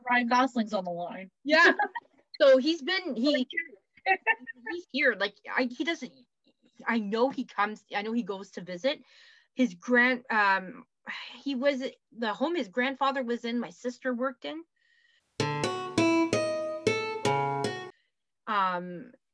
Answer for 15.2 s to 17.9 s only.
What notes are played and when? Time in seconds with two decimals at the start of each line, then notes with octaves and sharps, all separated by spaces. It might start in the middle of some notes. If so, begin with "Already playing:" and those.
15.40 D3
15.64 F#4
15.98 E4
16.33 D#5
16.87 A4
17.25 C#3
17.64 F#4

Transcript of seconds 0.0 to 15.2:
Ryan Gosling's on the line. yeah. so he's been he he's here. Like I, he doesn't. I know he comes. I know he goes to visit his grand. Um, he was the home his grandfather was in. My sister worked in.